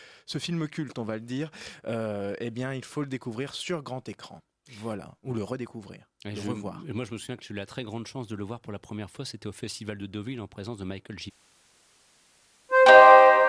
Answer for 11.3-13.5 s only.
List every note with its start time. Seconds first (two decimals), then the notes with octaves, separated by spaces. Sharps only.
12.72 C5
12.86 D#4 G4 C5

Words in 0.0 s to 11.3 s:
ce film culte, on va le dire, euh, eh bien il faut le découvrir sur grand écran. Voilà, ou le redécouvrir, Et le je- revoir. et moi, je me souviens que j'ai eu la très grande chance de le voir pour la première fois. C'était au Festival de Deauville en présence de Michael J.